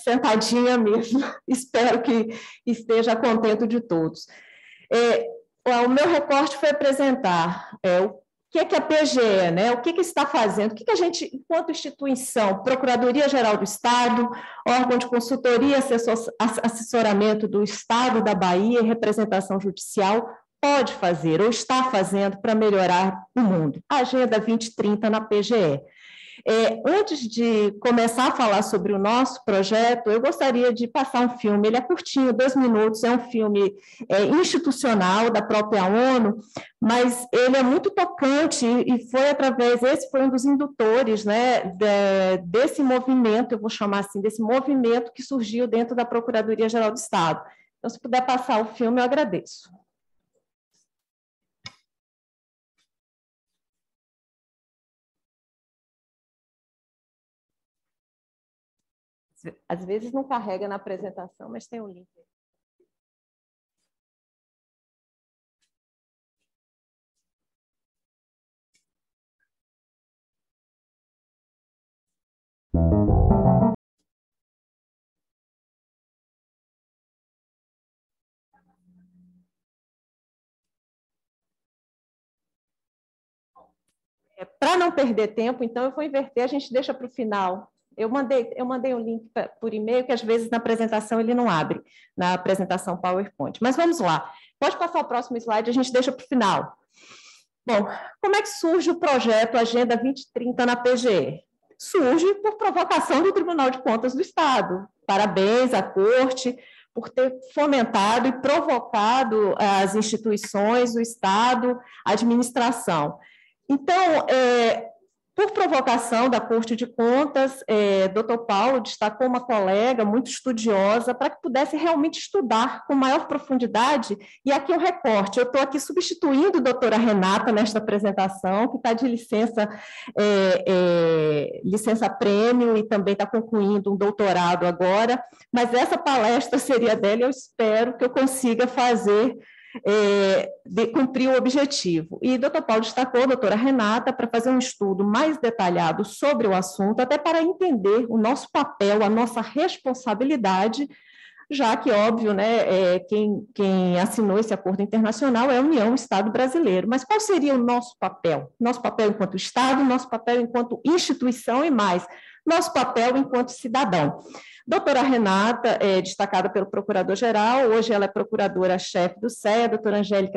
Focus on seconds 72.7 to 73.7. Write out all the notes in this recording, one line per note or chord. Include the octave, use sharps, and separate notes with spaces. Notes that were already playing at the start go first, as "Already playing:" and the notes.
E2
G#2
E1 A1
D1 B1 G3 A3
C3 F#3 A3
G3 A3 A#3